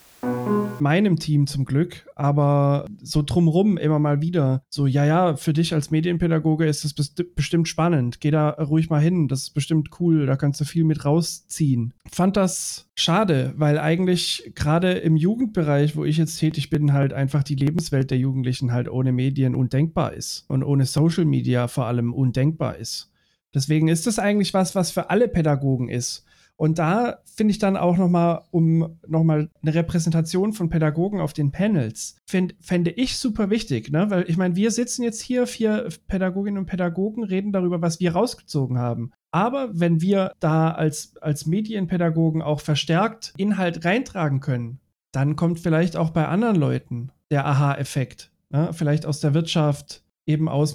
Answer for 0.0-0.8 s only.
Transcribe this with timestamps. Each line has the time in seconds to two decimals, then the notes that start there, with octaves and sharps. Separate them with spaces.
0.23 B2 B3
0.46 G#3